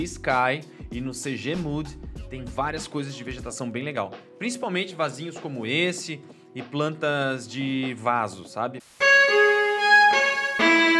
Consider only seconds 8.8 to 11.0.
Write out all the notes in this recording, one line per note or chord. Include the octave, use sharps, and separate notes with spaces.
C#5
G#4
G#5
C#5
E4